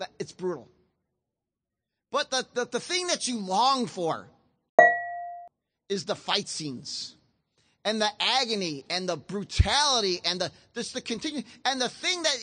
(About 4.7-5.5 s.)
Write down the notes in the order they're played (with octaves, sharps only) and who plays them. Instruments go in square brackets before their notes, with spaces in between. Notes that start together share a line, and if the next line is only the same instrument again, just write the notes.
[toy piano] F5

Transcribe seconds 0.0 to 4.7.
it's brutal. But the, the, the thing that you long for